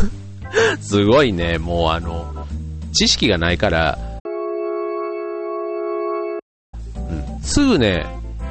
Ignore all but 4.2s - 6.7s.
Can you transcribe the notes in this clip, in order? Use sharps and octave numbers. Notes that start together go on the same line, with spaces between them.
F4 G#4 E5 C#6